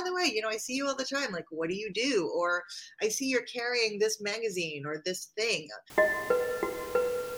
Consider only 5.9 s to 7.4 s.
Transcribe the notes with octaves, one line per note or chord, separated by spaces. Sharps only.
F#4 D#5
B4
F#4
B4